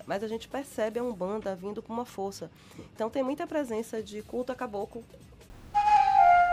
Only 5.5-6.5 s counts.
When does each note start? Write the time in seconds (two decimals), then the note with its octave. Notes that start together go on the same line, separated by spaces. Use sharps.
5.75 G#5
5.86 G#5
5.96 G5
6.18 F5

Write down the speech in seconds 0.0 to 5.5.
Mas a gente percebe a Umbanda vindo com uma força. Então tem muita presença de culto a caboclo